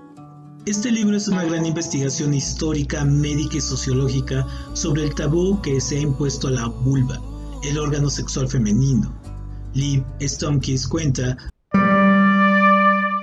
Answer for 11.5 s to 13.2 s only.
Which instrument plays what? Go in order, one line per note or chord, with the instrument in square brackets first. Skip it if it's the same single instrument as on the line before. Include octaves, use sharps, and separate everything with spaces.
[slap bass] G3 [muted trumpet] D5